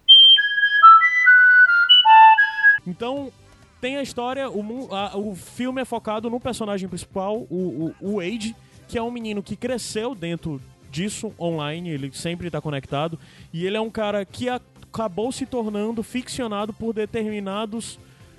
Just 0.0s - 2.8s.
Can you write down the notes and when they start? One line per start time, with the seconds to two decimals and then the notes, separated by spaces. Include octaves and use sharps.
0.09 G7
0.38 G#6
0.62 G#6
0.82 E6
1.01 B6
1.26 F#6
1.67 F6
1.89 F#7
2.05 A5
2.38 G#6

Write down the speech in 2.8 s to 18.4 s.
Então, tem a história, o, a- o filme é focado no personagem principal, o, o, o Wade, que é um menino que cresceu dentro disso online, ele sempre tá conectado, e ele é um cara que a- acabou se tornando ficcionado por determinados